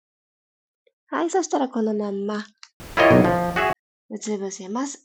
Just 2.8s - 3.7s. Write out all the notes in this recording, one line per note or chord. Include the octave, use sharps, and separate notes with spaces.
E4 F4 G4 A#4 C#5 D#5
B1
F3
F#4 G#4 E5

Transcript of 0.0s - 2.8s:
う。はい、そしたらこのまんま、